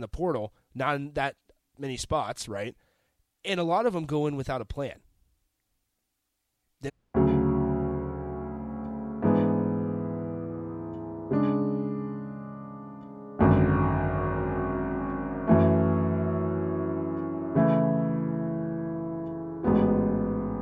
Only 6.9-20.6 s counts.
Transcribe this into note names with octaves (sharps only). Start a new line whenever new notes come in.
D2 C#3 F#3
G#2 E3 B3 D4 G#4
C#3 G#3 D4
G#1 F#2 D3
F#2 E3 A3
C#3 E3 A3 E4
A1 G#2 G#3 B3 F#4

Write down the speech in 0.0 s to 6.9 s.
the portal, not in that many spots, right? And a lot of them go in without a plan. They